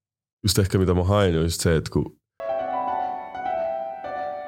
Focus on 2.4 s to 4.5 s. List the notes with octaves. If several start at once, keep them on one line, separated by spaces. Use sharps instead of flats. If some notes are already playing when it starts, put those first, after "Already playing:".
Already playing: C#5 E5
G5
D5 F#5
G5 B5
F#5 A5
F#5
E5 G5
D5 F#5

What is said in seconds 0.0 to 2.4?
just ehkä mitä mä hain, on just se, että kun,